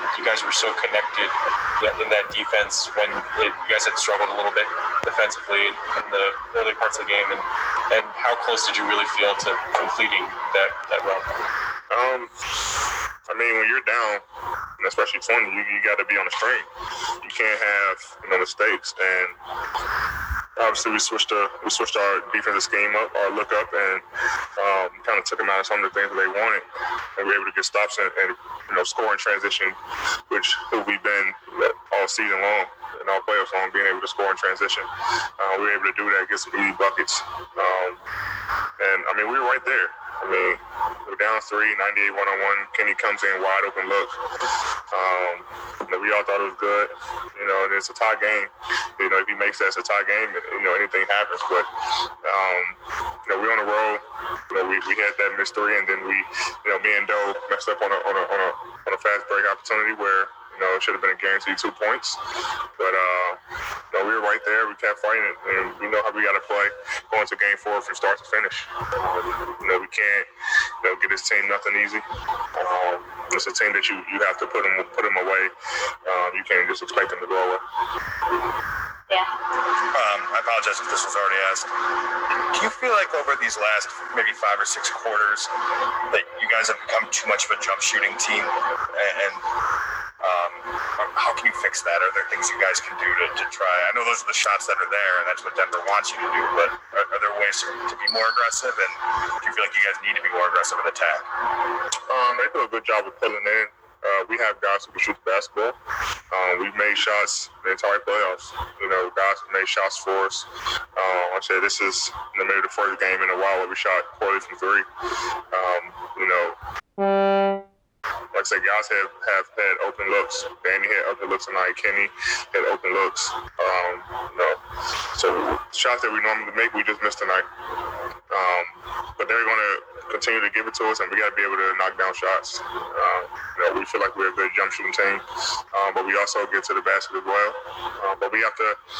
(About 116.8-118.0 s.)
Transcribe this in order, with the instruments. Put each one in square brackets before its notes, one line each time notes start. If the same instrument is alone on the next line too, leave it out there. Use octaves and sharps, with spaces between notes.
[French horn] G3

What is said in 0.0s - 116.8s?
you guys were so connected in that defense when it, you guys had struggled a little bit defensively in the early parts of the game? And, and how close did you really feel to completing that, that run? Um, I mean, when you're down, and especially 20, you, you got to be on the string. You can't have you know mistakes, and obviously we switched uh, we switched our defensive scheme up, our look up, and um, kind of took them out of some of the things that they wanted, and we were able to get stops and, and you know score in transition, which we've been all season long and all playoffs long, being able to score in transition. Uh, we were able to do that, get some easy buckets, um, and I mean we were right there. I mean, we're down three, 98 one on one. Kenny comes in wide open look. Um, we all thought it was good. You know, and it's a tie game. You know, if he makes that, it's a tie game. You know, anything happens. But um, you know, we're on a roll. You know, we, we had that missed three, and then we, you know, me and Doe messed up on a on a on a, on a fast break opportunity where you know, it should have been a guaranteed two points. But, uh, you know, we were right there. We kept fighting it. And we know how we got to play going to game four from start to finish. You know, we can't, you know, get this team nothing easy. Um, it's a team that you, you have to put them, put them away. Um, you can't just expect them to go away. Yeah. Um, I apologize if this was already asked. Do you feel like over these last maybe five or six quarters that you guys have become too much of a jump shooting team? And, and how can you fix that? Are there things you guys can do to, to try? I know those are the shots that are there, and that's what Denver wants you to do. But are, are there ways to, be more aggressive? And do you feel like you guys need to be more aggressive in attack? Um, they do a good job of pulling in. Uh, we have guys who can shoot the basketball. Um, we've made shots the entire playoffs. You know, guys have made shots for us. Um, I said this is of the first game in a while where we shot poorly from three. Um, you know,